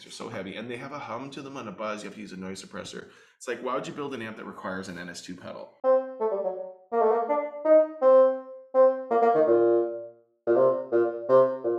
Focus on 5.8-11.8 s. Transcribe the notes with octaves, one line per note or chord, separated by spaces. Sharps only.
C4
A3
G3
F#3
A#3
A3
A#3
D4
D#4
C4
C4
A#3
A#3
D#3
A#2
A#2
C3
A#2
C3
A#2